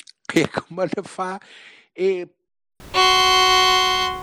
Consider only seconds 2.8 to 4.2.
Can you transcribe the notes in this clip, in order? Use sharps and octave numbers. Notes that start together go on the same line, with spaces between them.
F#4 C6